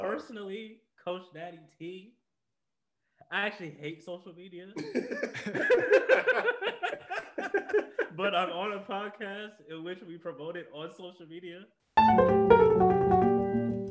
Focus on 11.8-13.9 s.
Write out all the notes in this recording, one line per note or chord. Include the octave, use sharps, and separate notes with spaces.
A2 A5
F#5
F#3
C5
A2 G4
F#3
A#4
C3 A4
A4
F#3 F#4
C3 G4
G4
F#3 F#4
A#2 G4
G3
A#2
G3